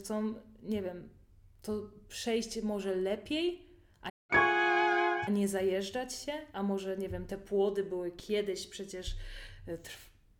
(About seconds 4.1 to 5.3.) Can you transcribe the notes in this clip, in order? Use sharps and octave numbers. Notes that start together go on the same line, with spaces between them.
F4 G#4 F#5 G#5 C#6 G#6 C#7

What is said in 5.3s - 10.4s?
nie zajeżdżać się, a może, nie wiem, te płody były kiedyś przecież e,